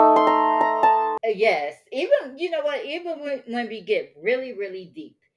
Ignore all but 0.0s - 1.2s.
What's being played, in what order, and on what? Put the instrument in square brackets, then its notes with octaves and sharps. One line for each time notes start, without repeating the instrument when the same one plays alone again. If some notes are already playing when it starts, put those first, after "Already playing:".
Already playing: [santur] A3 D#4
C6
A#5
A#5
A5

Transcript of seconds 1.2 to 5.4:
Uh, yes, even you know what? Even when, when we get really, really deep,